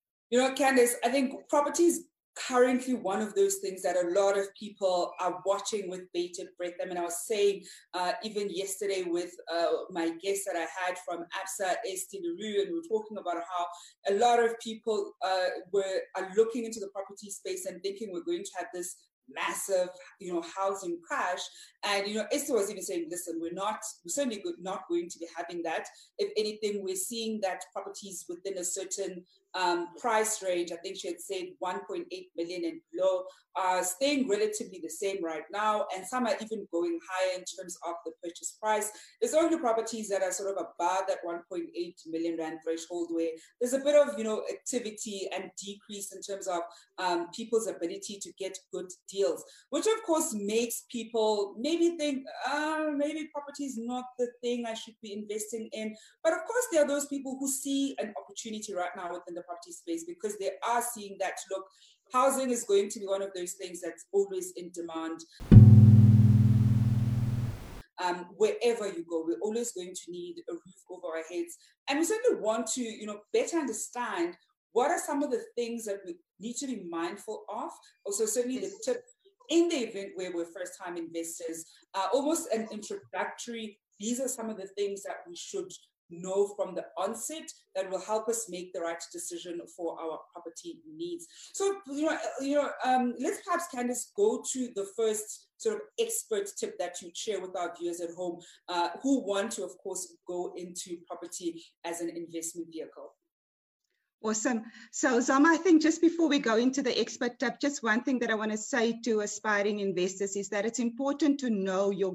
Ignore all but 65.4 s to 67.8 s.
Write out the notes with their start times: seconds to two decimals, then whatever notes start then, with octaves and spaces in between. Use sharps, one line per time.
65.52 G#2 B2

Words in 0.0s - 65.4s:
You know, Candice, I think property is currently one of those things that a lot of people are watching with bated breath. I mean, I was saying uh, even yesterday with uh, my guest that I had from ABSA, Esti LaRue, and we were talking about how a lot of people uh, were are looking into the property space and thinking we're going to have this massive, you know, housing crash. And you know, Esther was even saying, listen, we're not, we're certainly not going to be having that. If anything, we're seeing that properties within a certain um, price range, I think she had said 1.8 million and below, are staying relatively the same right now, and some are even going higher in terms of the purchase price. There's only properties that are sort of above that 1.8 million rand threshold, where there's a bit of you know activity and decrease in terms of um, people's ability to get good deals, which of course makes people maybe think, uh, maybe property is not the thing I should be investing in. But of course, there are those people who see an opportunity right now within the property space because they are seeing that look housing is going to be one of those things that's always in demand